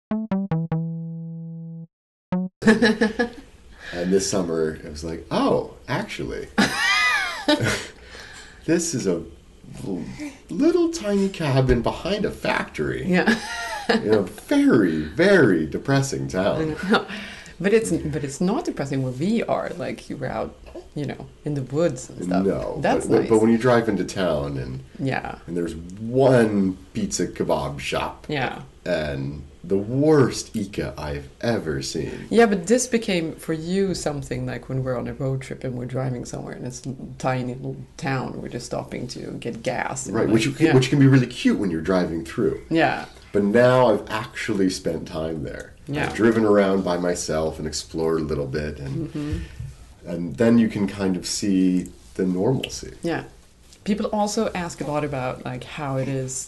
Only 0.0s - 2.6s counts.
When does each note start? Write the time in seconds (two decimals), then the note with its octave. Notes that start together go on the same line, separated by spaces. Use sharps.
0.11 A3
0.31 G3
0.51 E3
0.72 E3
2.32 F#3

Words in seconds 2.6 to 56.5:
And, and this summer it was like, oh, actually, this is a little tiny cabin behind a factory Yeah. in a very, very depressing town. but it's but it's not depressing where we are. Like you were out, you know, in the woods and stuff. No, that's but, nice. but when you drive into town and yeah, and there's one pizza kebab shop yeah, and the worst Ica I've ever seen. yeah. But this became for you something like when we're on a road trip and we're driving somewhere and it's a tiny little town. We're just stopping to get gas. Right, like- which you can, yeah. which can be really cute when you're driving through. yeah, But now I've actually spent time there. Yeah. I've driven around by myself and explored a little bit, and Mhm. And then you can kind of see the normalcy. yeah. People also ask a lot about like how it is